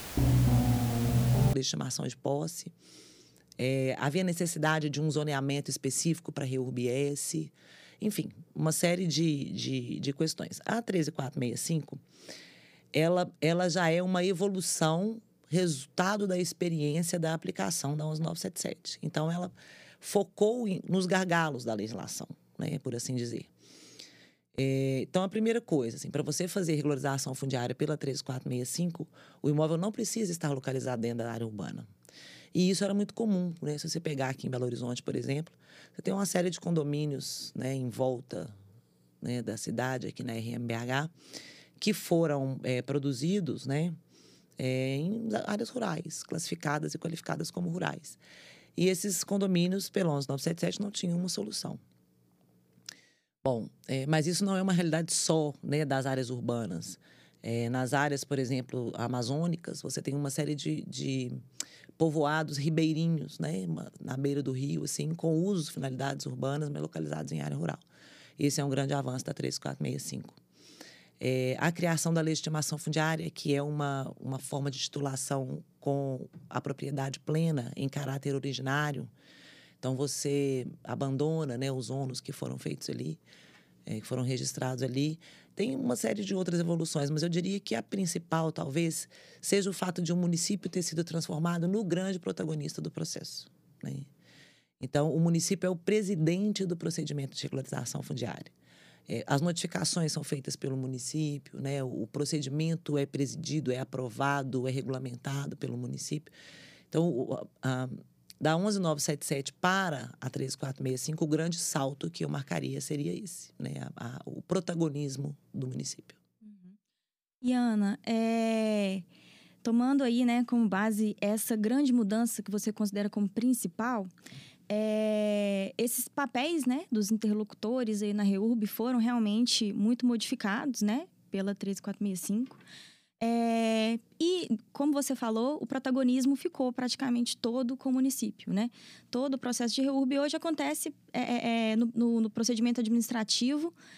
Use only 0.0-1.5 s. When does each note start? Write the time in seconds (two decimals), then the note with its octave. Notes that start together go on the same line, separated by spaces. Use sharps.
0.17 B1 C#4
0.46 A#2 B3
0.76 A#2
0.90 A#3
1.04 B1
1.33 D3 G3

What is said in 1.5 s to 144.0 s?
legitimação de posse. É, havia necessidade de um zoneamento específico para REURB-S. Enfim, uma série de, de, de questões. A 13465, ela, ela já é uma evolução, resultado da experiência da aplicação da 11977. Então, ela focou em, nos gargalos da legislação, né, por assim dizer. É, então, a primeira coisa, assim, para você fazer regularização fundiária pela 13465, o imóvel não precisa estar localizado dentro da área urbana. E isso era muito comum, né? Se você pegar aqui em Belo Horizonte, por exemplo, você tem uma série de condomínios né, em volta né, da cidade, aqui na RMBH, que foram é, produzidos né, é, em áreas rurais, classificadas e qualificadas como rurais. E esses condomínios, pelo 11977, não tinham uma solução. Bom, é, mas isso não é uma realidade só né, das áreas urbanas. É, nas áreas, por exemplo, amazônicas, você tem uma série de, de povoados ribeirinhos, né, na beira do rio, assim, com usos, finalidades urbanas, mas localizados em área rural. Esse é um grande avanço da 3465. É, a criação da legitimação fundiária, que é uma, uma forma de titulação com a propriedade plena em caráter originário, então você abandona né, os ônus que foram feitos ali, é, que foram registrados ali. Tem uma série de outras evoluções, mas eu diria que a principal, talvez, seja o fato de um município ter sido transformado no grande protagonista do processo. Né? Então, o município é o presidente do procedimento de regularização fundiária. É, as notificações são feitas pelo município, né? o procedimento é presidido, é aprovado, é regulamentado pelo município. Então, a, da 11977 para a 13465, o grande salto que eu marcaria seria esse, né? A, a, o protagonismo do município. Uhum. E Ana, é... tomando aí, né, como base essa grande mudança que você considera como principal, é... esses papéis, né, dos interlocutores aí na REURB foram realmente muito modificados, né, pela 13465. É, e, como você falou, o protagonismo ficou praticamente todo com o município, né? Todo o processo de REURB hoje acontece é, é, é no, no, no, procedimento administrativo